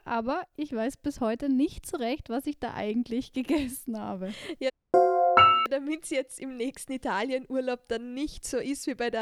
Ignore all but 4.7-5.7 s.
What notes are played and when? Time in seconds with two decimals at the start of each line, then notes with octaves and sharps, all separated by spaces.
4.94 F#4 C5 F5
5.37 E6 C#7 F7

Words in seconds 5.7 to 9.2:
damit es jetzt im nächsten Italienurlaub dann nicht so ist wie bei der